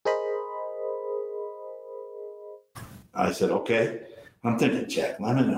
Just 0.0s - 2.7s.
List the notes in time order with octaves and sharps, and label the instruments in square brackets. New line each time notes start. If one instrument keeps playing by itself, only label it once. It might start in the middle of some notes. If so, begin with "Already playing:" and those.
[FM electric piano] G#4 A#4 C5 D#5 B5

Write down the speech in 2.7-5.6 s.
I said, okay. I'm thinking Jack Lemmon.